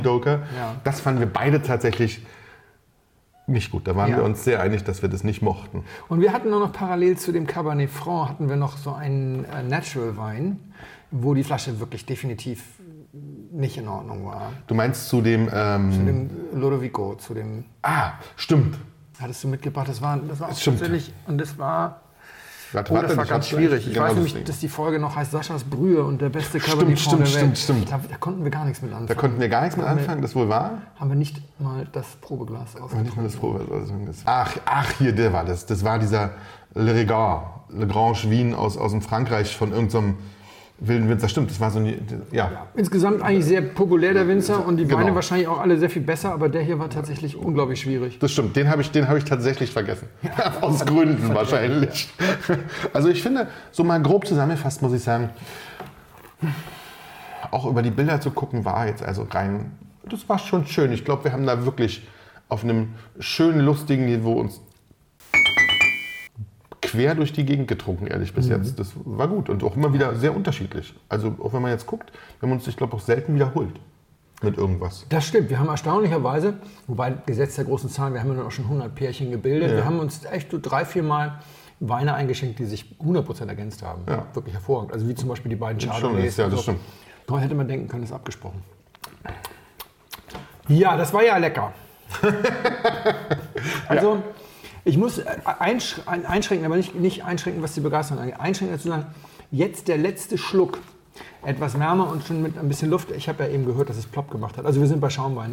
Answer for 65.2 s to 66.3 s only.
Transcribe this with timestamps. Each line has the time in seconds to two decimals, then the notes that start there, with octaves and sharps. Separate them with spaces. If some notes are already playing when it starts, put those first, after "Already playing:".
65.34 C#7
65.46 G7
65.57 B6
65.69 F#7
65.81 D7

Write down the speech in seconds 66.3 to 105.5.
quer durch die Gegend getrunken, ehrlich, bis jetzt. Das war gut und auch immer wieder sehr unterschiedlich. Also auch wenn man jetzt guckt, wir haben uns, ich glaube, auch selten wiederholt mit irgendwas. Das stimmt. Wir haben erstaunlicherweise, wobei Gesetz der großen Zahlen, wir haben ja nun auch schon 100 Pärchen gebildet. Ja. Wir haben uns echt so drei, vier Mal Weine eingeschenkt, die sich 100% ergänzt haben. Ja. Wirklich hervorragend. Also wie zum Beispiel die beiden Chardonnays. ja, das so. stimmt. Heute hätte man denken können, ist abgesprochen. Ja, das war ja lecker. also, ich muss äh, einsch ein- einschränken, aber nicht, nicht einschränken, was die Begeisterung angeht. Einschränken dazu sagen, jetzt der letzte Schluck. Etwas wärmer und schon mit ein bisschen Luft. Ich habe ja eben gehört, dass es plopp gemacht hat. Also wir sind bei Schaumwein.